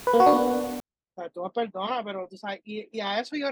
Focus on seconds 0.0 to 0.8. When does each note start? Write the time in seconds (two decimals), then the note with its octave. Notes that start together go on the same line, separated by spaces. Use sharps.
0.07 B4
0.13 A#3
0.20 F#4
0.26 D4
0.33 B3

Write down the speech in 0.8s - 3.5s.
sea, tú me perdonas, pero tú sabes, y, y, a eso yo